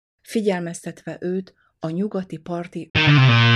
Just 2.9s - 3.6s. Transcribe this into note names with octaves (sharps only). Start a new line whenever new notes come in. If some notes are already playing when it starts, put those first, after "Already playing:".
D#3
D3
C3
A#2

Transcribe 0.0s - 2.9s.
figyelmeztetve őt a nyugati parti